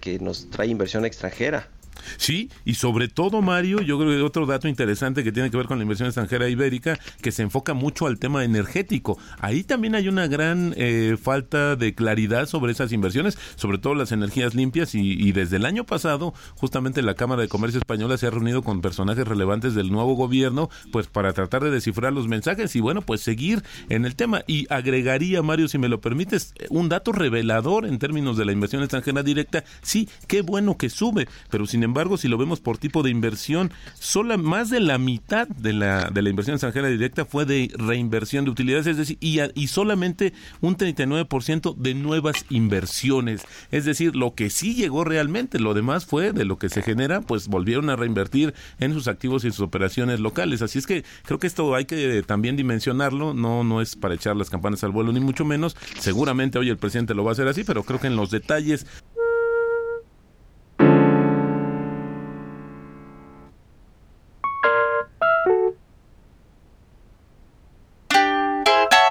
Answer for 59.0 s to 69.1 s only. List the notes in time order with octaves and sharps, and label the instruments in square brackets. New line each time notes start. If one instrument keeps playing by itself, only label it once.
[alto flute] A#4
[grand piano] D3 F3 G#3 C#4
[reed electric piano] C#6
A#4 D5 C6 F6 G#6
E5 E6 F6
F#4 A4
[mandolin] D4 G4
E4 G#4 A#4 C5
C#5 E5 F#5 A5